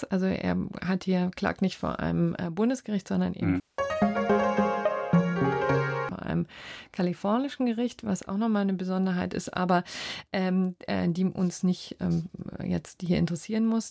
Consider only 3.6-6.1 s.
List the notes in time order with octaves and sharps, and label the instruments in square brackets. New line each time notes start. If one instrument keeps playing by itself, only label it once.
[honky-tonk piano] C#5
D#5
[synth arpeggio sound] G#3 [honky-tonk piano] C#5 F5
[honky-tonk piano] A#4 C#5
[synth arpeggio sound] G#3 [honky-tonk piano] G#4 C5
[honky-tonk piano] C#5
G#4 C5
[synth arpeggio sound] G#3 [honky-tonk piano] G#4 C5
[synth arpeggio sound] D#5
[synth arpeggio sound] F3 [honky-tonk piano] A#4 C#5
[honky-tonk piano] G4
[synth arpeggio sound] C#3 [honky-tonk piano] G#4
[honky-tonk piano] A#4
C5
[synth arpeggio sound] C#3 [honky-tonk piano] A#4 C#5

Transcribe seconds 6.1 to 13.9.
vor einem kalifornischen Gericht, was auch nochmal eine Besonderheit ist, aber ähm, äh, die uns nicht ähm, jetzt hier interessieren muss.